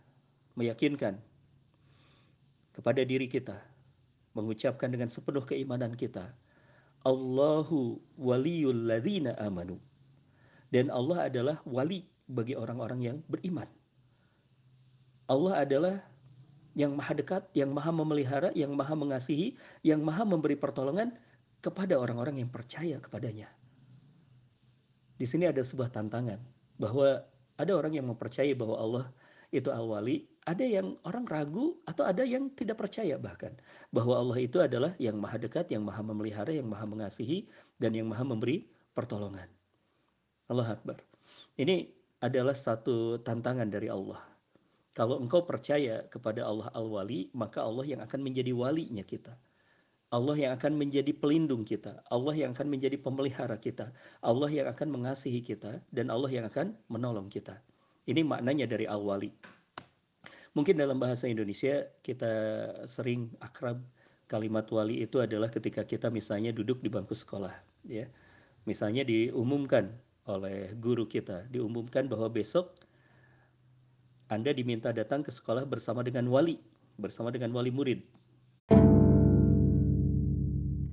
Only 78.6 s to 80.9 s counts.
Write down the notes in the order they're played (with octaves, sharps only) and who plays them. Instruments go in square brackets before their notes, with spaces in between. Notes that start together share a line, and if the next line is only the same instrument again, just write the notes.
[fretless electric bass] F1 C#2 G2 A3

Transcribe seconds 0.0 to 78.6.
meyakinkan kepada diri kita, mengucapkan dengan sepenuh keimanan kita, Allahu waliyul ladzina amanu. Dan Allah adalah wali bagi orang-orang yang beriman. Allah adalah yang maha dekat, yang maha memelihara, yang maha mengasihi, yang maha memberi pertolongan kepada orang-orang yang percaya kepadanya. Di sini ada sebuah tantangan bahwa ada orang yang mempercayai bahwa Allah itu al-wali, ada yang orang ragu atau ada yang tidak percaya bahkan bahwa Allah itu adalah yang maha dekat, yang maha memelihara, yang maha mengasihi dan yang maha memberi pertolongan. Allah Akbar. Ini adalah satu tantangan dari Allah. Kalau engkau percaya kepada Allah Al-Wali, maka Allah yang akan menjadi walinya kita. Allah yang akan menjadi pelindung kita, Allah yang akan menjadi pemelihara kita, Allah yang akan mengasihi kita, dan Allah yang akan menolong kita. Ini maknanya dari Al-Wali. Mungkin dalam bahasa Indonesia kita sering akrab kalimat wali itu adalah ketika kita misalnya duduk di bangku sekolah, ya. Misalnya diumumkan oleh guru kita diumumkan bahwa besok Anda diminta datang ke sekolah bersama dengan wali, bersama dengan wali murid.